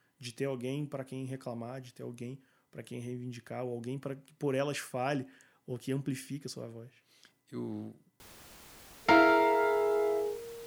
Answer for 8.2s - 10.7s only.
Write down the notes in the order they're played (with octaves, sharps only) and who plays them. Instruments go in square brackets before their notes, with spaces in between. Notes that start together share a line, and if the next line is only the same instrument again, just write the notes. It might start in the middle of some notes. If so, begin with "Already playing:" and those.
[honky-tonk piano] E4 F5 [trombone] G#4 [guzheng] A#4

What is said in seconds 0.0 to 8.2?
de ter alguém para quem reclamar, de ter alguém para quem reivindicar, ou alguém para que por elas fale, ou que amplifique a sua voz. Eu...